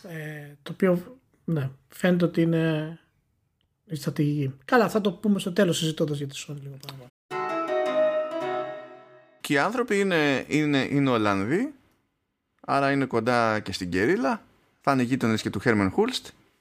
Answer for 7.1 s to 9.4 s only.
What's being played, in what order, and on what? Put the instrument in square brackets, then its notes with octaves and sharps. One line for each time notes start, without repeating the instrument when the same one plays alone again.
[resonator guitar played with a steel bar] D#3 G#3 F#4 A4
E4 G#4
D#4 F#4
D#3 G#3 C4 D#4
E4
C3 E3 G#3 D#4 F#4